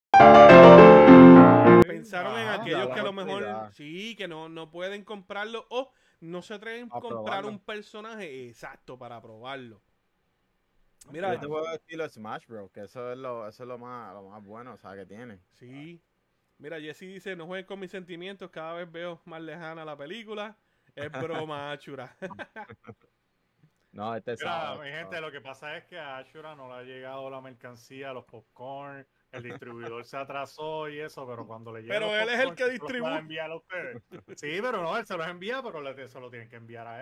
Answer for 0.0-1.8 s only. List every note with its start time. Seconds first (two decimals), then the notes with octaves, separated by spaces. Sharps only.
0.14 G5
0.19 D2 D5 F5
0.34 D5 F5
0.49 C3 F3 C4 C5 E5
0.63 A#4 D5
0.78 D2 A4 C5
1.07 C3 F3 C4
1.35 A#1
1.64 A#2 F3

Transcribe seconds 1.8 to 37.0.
pensaron en Ajá. aquellos que a lo mejor sí, que no, no pueden comprarlo o no se atreven a comprar probarlo. un personaje exacto para probarlo. Mira, Mira, este juego de estilo Smash Bros, que eso es lo, eso es lo más, lo más bueno, o sea, que tiene. Sí. Mira, Jesse dice, no jueguen con mis sentimientos, cada vez veo más lejana la película. Es broma, chura. No, este Mira, sábado. mi gente, lo que pasa es que a Ashura no le ha llegado la mercancía, los popcorn, el distribuidor se atrasó y eso, pero cuando le llega Pero él es el que se los distribuye. va a enviar a ustedes. Sí, pero no, él se los envía, pero le, se lo tienen que enviar a